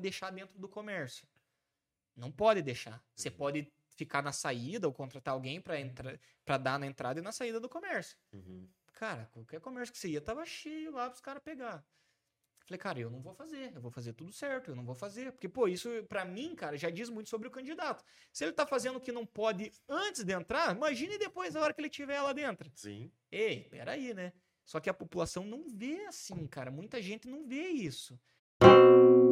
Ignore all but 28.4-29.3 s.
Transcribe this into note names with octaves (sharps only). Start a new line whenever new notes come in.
B2 C4